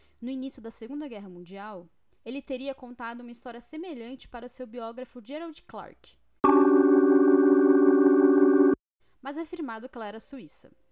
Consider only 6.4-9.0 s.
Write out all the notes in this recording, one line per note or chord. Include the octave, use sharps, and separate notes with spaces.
C#4 D4 F#4 G4